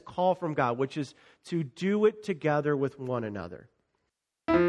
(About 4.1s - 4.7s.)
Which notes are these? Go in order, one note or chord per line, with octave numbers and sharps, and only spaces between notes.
E4
F3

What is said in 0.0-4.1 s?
call from God, which is to do it together with one another.